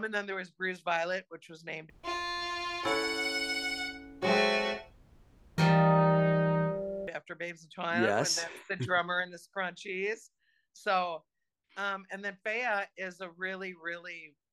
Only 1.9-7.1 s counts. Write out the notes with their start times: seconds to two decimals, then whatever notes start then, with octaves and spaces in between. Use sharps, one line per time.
2.05 F4
2.85 C#4 E4 A4 F#5
4.22 F#3 G#3 A3 C4 F#4
5.58 E3 F3 G3 D#4 A#4